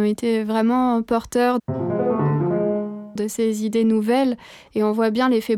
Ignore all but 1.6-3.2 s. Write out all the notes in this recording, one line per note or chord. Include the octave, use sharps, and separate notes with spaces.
C3
F3
G#3
B3
A3
D3
F3
G#3